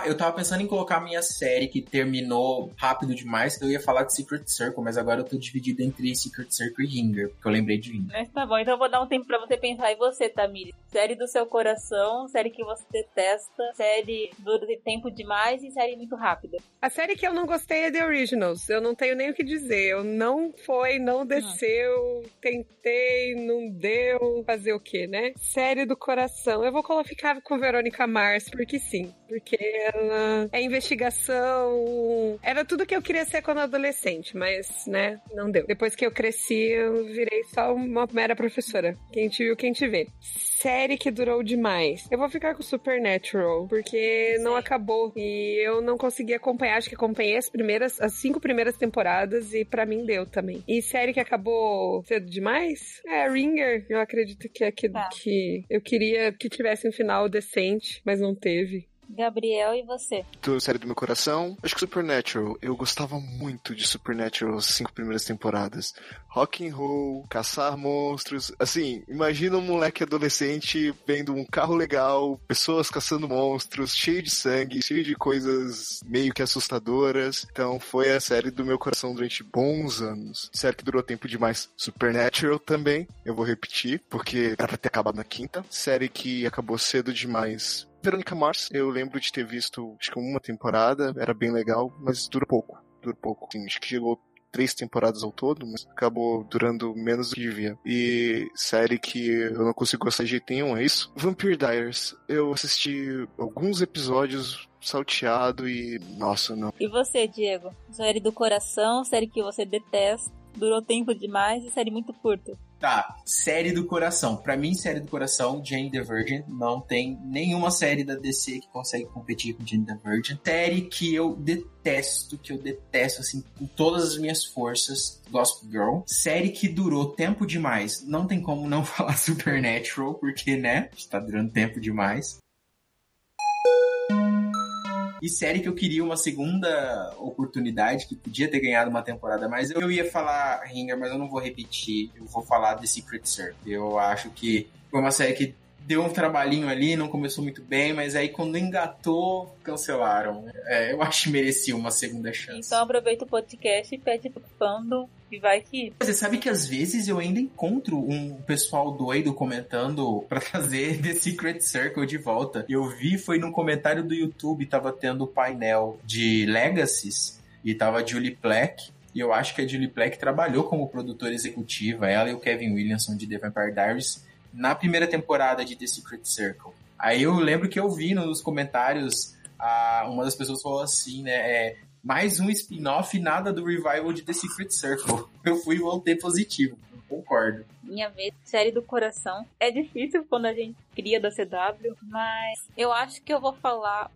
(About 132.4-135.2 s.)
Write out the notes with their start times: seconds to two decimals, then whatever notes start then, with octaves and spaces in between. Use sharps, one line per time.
133.39 G#5
133.65 B4
134.09 G#3
134.54 E6
134.85 G3